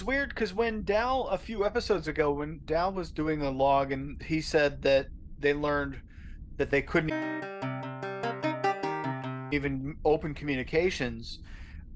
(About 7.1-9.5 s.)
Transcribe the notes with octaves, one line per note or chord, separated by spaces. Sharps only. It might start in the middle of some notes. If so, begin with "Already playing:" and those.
Already playing: C3 D#4
G3
G3
C3
C3
G3
C3 A#3
C3 D#4
G3 G4
D#3 G4
C3
C3